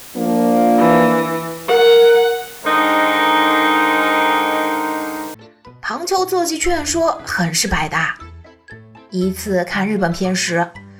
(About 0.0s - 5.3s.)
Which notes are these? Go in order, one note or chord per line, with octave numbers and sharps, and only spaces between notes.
F3 A#3 D4
E3
A#4 F#5
D3 D#3 G#3 D#4 A#4 C5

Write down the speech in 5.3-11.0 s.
旁敲侧击劝说，很是百搭。一次看日本片时，